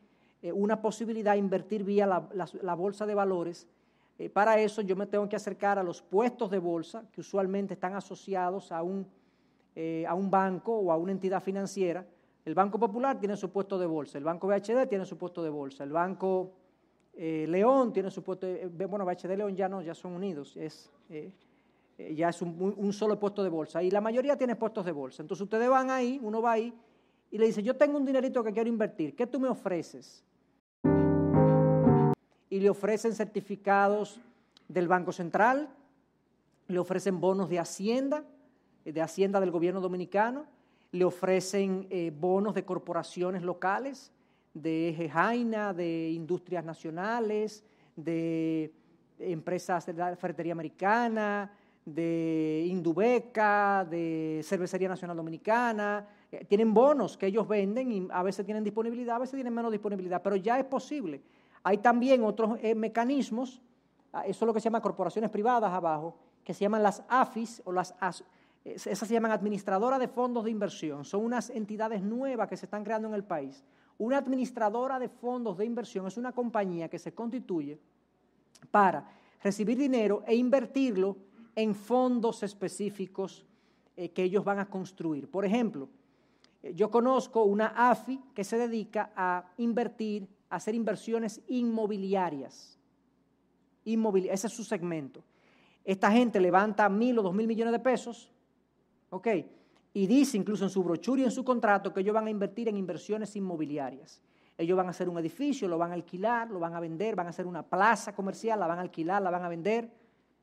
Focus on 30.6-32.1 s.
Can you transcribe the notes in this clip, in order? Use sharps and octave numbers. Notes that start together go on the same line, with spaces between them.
F2 D#3 G3 D4
D#3 G#3 C4
D3 G3 A#3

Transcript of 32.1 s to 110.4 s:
Y le ofrecen certificados del Banco Central, le ofrecen bonos de Hacienda, eh, de Hacienda del gobierno dominicano, le ofrecen eh, bonos de corporaciones locales, de Jaina, de industrias nacionales, de empresas de la ferretería americana, de Indubeca, de Cervecería Nacional Dominicana. Eh, tienen bonos que ellos venden y a veces tienen disponibilidad, a veces tienen menos disponibilidad, pero ya es posible. Hay también otros mecanismos Ah, eso es lo que se llama corporaciones privadas abajo, que se llaman las AFIS o las esas se llaman administradoras de fondos de inversión. Son unas entidades nuevas que se están creando en el país. Una administradora de fondos de inversión es una compañía que se constituye para recibir dinero e invertirlo en fondos específicos eh, que ellos van a construir. Por ejemplo, eh, yo conozco una AFI que se dedica a invertir, a hacer inversiones inmobiliarias. ese es su segmento. Esta gente levanta mil o dos mil millones de pesos, ¿ok? Y dice incluso en su brochure y en su contrato que ellos van a invertir en inversiones inmobiliarias. Ellos van a hacer un edificio, lo van a alquilar, lo van a vender, van a hacer una plaza comercial, la van a alquilar, la van a vender.